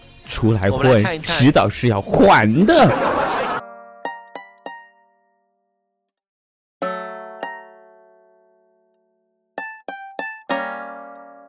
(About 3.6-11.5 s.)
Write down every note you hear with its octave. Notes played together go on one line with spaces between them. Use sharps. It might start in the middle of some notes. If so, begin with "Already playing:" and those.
Already playing: G3 A#3
A#5
B5
A#5
F#3 A3
A#5
A5
G5
A5
G3 A#3 C#4 A#5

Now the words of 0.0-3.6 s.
出来混，迟早是要还的。